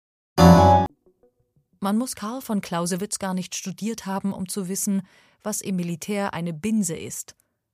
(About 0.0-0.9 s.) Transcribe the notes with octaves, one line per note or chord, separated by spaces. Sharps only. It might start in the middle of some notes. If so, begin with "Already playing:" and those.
F2 F#3 C#4 D4 E4
F#2 C#4 G#5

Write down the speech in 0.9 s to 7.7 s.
Man muss Karl von Clausewitz gar nicht studiert haben, um zu wissen, was im Militär eine Binse ist.